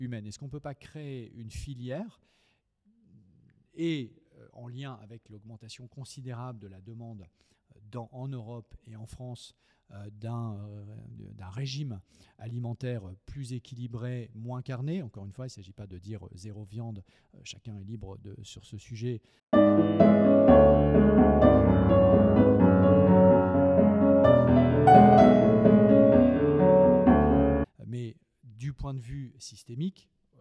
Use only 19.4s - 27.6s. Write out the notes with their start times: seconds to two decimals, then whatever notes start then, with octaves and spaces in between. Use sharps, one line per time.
19.53 G#2 D5
19.77 E3
20.00 G#3 E5
20.24 C#4
20.48 D2 C#5
20.71 D3
20.94 G#3
21.17 D2
21.42 G#1 D5
21.65 F#2
21.89 E3 C#5
22.12 G#3
22.36 G#1 B4
22.60 F#2
22.82 D3 C#5
23.07 F#3
23.31 F#2
23.54 C#3
23.78 G#3
24.01 C#4
24.24 E1 D5
24.47 E2
24.56 E5
24.71 D3
24.87 F#5
24.94 G#3
25.12 F#5
25.18 B1 E5
25.42 A2
25.65 G#3
25.89 C#4
26.12 E2
26.36 D3
26.59 F#3
26.83 E2
27.07 D2
27.30 C#3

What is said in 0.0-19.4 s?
humaine? Est-ce qu'on ne peut pas créer une filière et euh, en lien avec l'augmentation considérable de la demande euh, en Europe et en France d'un régime alimentaire plus équilibré, moins carné. Encore une fois, il ne s'agit pas de dire zéro viande, chacun est libre sur ce sujet,